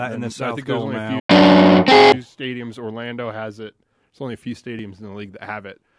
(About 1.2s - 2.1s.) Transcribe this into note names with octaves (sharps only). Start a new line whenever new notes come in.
F#2 D4
C4 G#4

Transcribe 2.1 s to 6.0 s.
a few stadiums. Orlando has it. There's only a few stadiums in the league that have it.